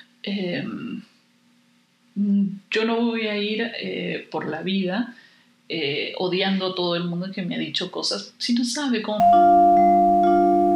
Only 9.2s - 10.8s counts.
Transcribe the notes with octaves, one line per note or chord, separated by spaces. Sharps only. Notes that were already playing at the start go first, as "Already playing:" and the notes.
Already playing: G3 F5
D4 F4
G3
D4 F4